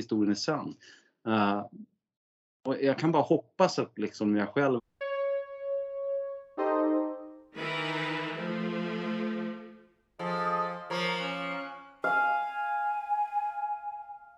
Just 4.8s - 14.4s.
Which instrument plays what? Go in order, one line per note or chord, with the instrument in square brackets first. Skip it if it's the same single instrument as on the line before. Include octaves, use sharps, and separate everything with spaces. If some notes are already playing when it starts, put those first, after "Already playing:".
[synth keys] C#5
D#4 G4 A4 C5 D#5
[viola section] D#3 E3 A#4 B4
F3 A3
[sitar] F3 [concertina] G#4 A4 D#5
[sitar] F3 A#3 [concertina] A#4 C#5
[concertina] C#4 F#6
[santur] F5 [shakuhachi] G#5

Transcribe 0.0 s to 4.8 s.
historien är sann. Uh, och jag kan bara hoppas att liksom jag själv